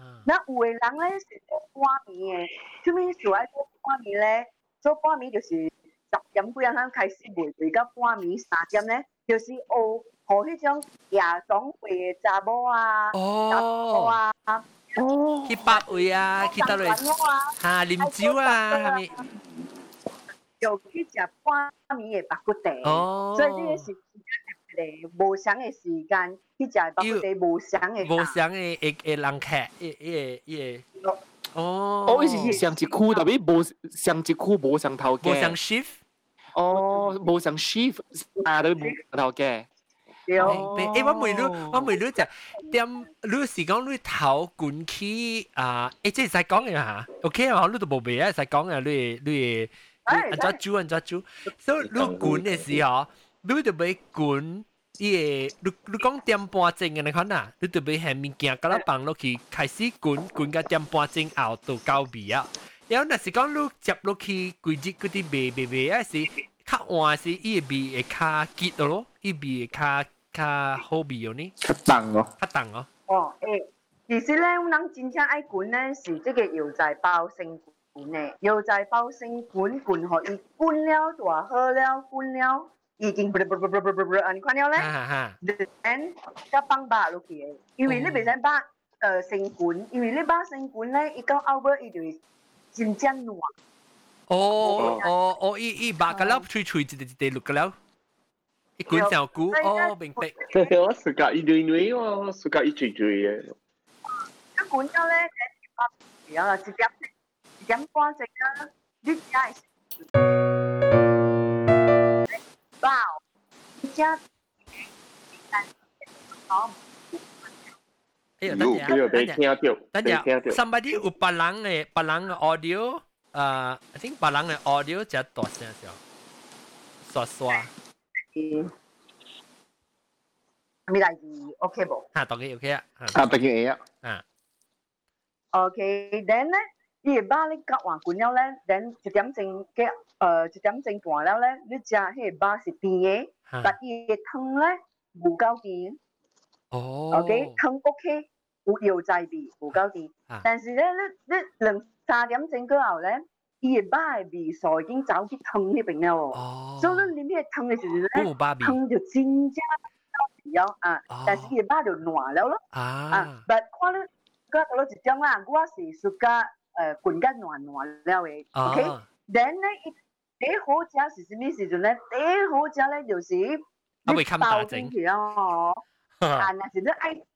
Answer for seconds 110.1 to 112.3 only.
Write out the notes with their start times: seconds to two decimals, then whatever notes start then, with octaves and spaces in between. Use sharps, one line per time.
110.14 B2 C#5
110.82 C#5
110.91 A#2 D5
111.67 A#2 E5
111.87 D5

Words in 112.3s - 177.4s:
包，你只。哎呀，等下，等下，等下，somebody 有别人嘅别人嘅 audio，诶，I think 别人嘅 audio 只大声少，刷刷。咩嚟自 OK 冇？啊，当然 OK 啊，啊，当然 A 啊，啊。OK，then 咧，你把你夹完罐了咧，then 一点钟嘅诶一点钟半了咧，你食迄个巴是甜嘅，但伊嘅汤咧。唔够甜。哦。OK，汤 OK，有油菜味，唔够甜。但是咧，你你两三点钟过后咧，伊嘅巴嘅味素已经走去汤嗰边了哦。所以你咩汤嘅时候咧，汤就真正有啊，但是伊嘅巴就软了咯。啊。啊，但看你个到一种啦，我是属加诶滚甲软软了嘅。OK，then 咧，第好食是咩时阵咧？第好食咧就是。啊，会冚大整咯，但系是你爱